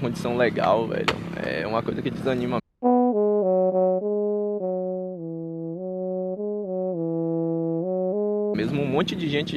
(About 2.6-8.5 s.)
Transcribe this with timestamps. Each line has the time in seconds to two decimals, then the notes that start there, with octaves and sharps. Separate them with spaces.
2.83 B3
3.13 G#3
3.43 F#3
3.72 F#3
4.01 G#3
4.60 F#3
5.19 E3
5.78 F#3
6.37 G#3
6.66 F#3
6.96 E3
7.84 F#3
8.13 G#3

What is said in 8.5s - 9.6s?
mesmo. Um monte de gente